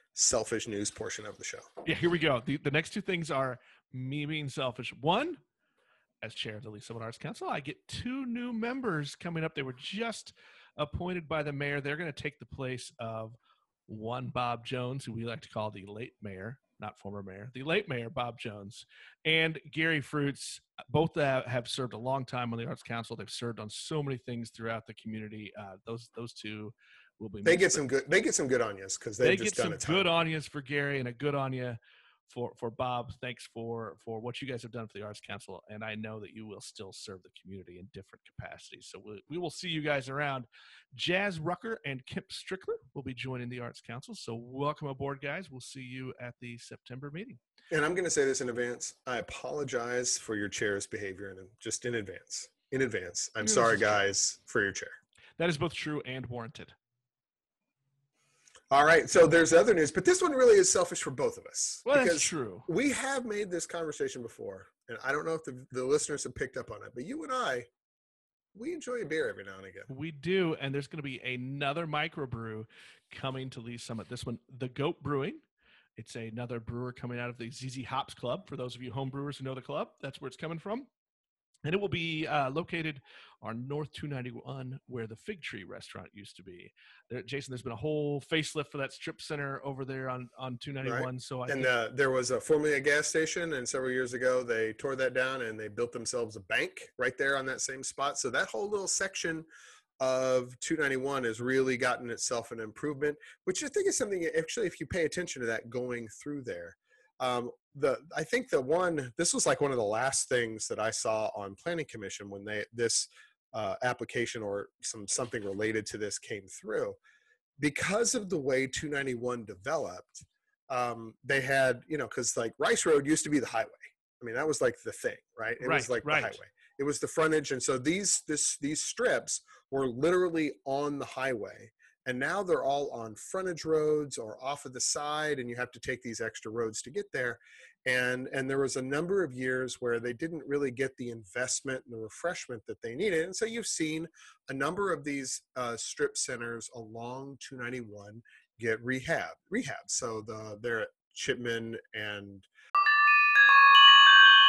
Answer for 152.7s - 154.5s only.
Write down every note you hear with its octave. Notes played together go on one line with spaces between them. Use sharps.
D6
A6
D#7
G#6
C#6
F#7
A#6
G6
G7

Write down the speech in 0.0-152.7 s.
selfish news portion of the show. Yeah, here we go. The, the next two things are me being selfish. One, as chair of the Lee Summit Arts Council, I get two new members coming up. They were just appointed by the mayor. They're going to take the place of one Bob Jones, who we like to call the late mayor, not former mayor, the late mayor Bob Jones, and Gary Fruits. Both have served a long time on the Arts Council. They've served on so many things throughout the community. Uh, those those two will be. They get some good. They get some good on you because they get just done some good on yous for Gary and a good on you for for Bob. Thanks for for what you guys have done for the Arts Council, and I know that you will still serve the community in different capacities. So we, we will see you guys around. Jazz Rucker and Kip Strickler will be joining the Arts Council. So welcome aboard, guys. We'll see you at the September meeting. And I'm going to say this in advance. I apologize for your chair's behavior, and just in advance. In advance, I'm sorry, guys, for your chair. That is both true and warranted. All right. So there's other news, but this one really is selfish for both of us Well, that's true. we have made this conversation before, and I don't know if the, the listeners have picked up on it, but you and I, we enjoy a beer every now and again. We do, and there's going to be another microbrew coming to Lee Summit. This one, the Goat Brewing. It's another brewer coming out of the ZZ Hops Club. For those of you home brewers who know the club, that's where it's coming from. And it will be uh, located on North 291, where the Fig Tree restaurant used to be. There, Jason, there's been a whole facelift for that strip center over there on, on 291. So I And think, uh, there was a formerly a gas station, and several years ago they tore that down and they built themselves a bank right there on that same spot. So that whole little section of 291 has really gotten itself an improvement, which I think is something actually if you pay attention to that going through there. Um, the I think the one this was like one of the last things that I saw on Planning Commission when they this uh, application or some something related to this came through because of the way 291 developed um, they had, you know, because like Rice Road used to be the highway. I mean, that was like the thing, right? It was like right. the highway. It was the frontage, and so these this these strips were literally on the highway, and now they're all on frontage roads or off of the side, and you have to take these extra roads to get there. And and there was a number of years where they didn't really get the investment and the refreshment that they needed, and so you've seen a number of these uh, strip centers along 291 get rehab rehab so the they're at chipman and